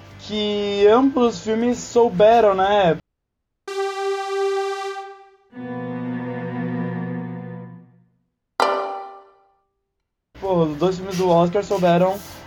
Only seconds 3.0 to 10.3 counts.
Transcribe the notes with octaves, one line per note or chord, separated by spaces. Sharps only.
G4
B2 F3 A#3 B3
G4 D5